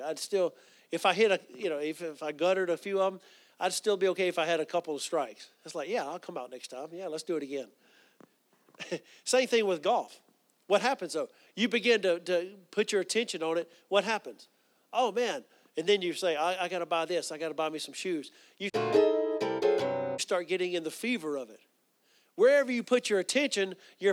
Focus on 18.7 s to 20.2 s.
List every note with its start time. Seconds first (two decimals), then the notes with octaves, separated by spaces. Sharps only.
18.74 A#2 D3 A3 A#3 F4 F#4
18.93 D#4 E4 G#4 A4 C5 D#5
19.41 C3 G3 E4 A4 A#4
19.62 F#3 C4 F4 G#4 A4
19.78 G2 C3 F#3 B3